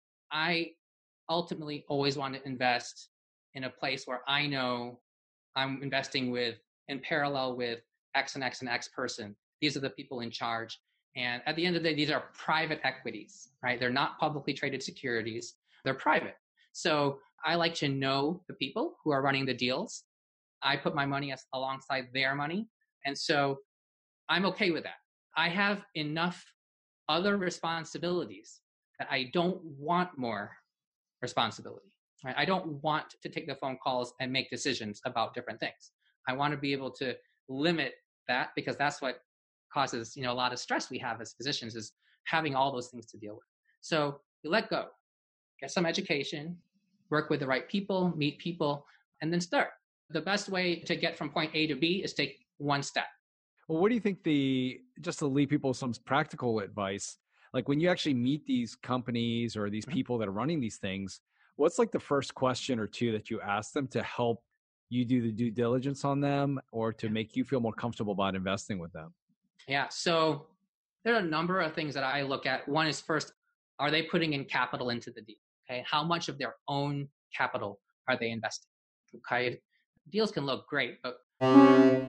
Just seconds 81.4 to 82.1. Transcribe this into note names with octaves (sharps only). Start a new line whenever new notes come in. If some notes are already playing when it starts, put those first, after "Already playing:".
Already playing: C3
C#4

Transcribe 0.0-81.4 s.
I ultimately always want to invest in a place where I know I'm investing with in parallel with X and X and X person. These are the people in charge. And at the end of the day, these are private equities, right? They're not publicly traded securities. They're private. So I like to know the people who are running the deals. I put my money as, alongside their money. And so I'm okay with that. I have enough other responsibilities that I don't want more responsibility. Right? I don't want to take the phone calls and make decisions about different things. I want to be able to limit that because that's what causes you know a lot of stress we have as physicians is having all those things to deal with. So you let go, get some education, work with the right people, meet people, and then start. The best way to get from point A to B is take one step. Well, what do you think the, just to leave people some practical advice, like when you actually meet these companies or these mm-hmm. people that are running these things, what's like the first question or two that you ask them to help you do the due diligence on them or to make you feel more comfortable about investing with them? Yeah. So there are a number of things that I look at. One is first, are they putting in capital into the deal? Okay. How much of their own capital are they investing? Okay. Deals can look great, but